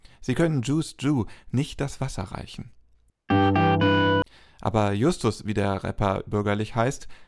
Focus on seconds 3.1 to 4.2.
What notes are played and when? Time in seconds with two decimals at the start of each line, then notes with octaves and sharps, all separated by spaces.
3.30 G2 G4
3.56 E3 G4
3.81 G2 B4